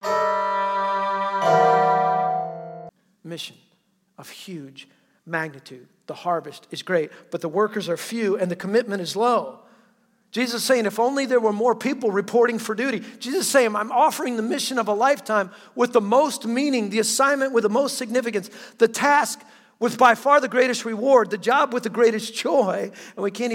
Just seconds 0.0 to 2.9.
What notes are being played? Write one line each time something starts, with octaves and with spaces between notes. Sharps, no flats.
G3 A4 D#5 A#5
E3 F3 A#4 F#5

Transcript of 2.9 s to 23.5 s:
mission of huge magnitude. The harvest is great, but the workers are few and the commitment is low. Jesus saying, if only there were more people reporting for duty. Jesus saying, I'm offering the mission of a lifetime with the most meaning, the assignment with the most significance, the task with by far the greatest reward, the job with the greatest joy, and we can't